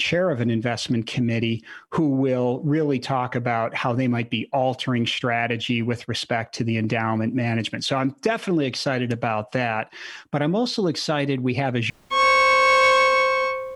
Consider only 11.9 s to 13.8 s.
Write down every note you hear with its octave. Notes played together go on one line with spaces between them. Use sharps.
C5 C#6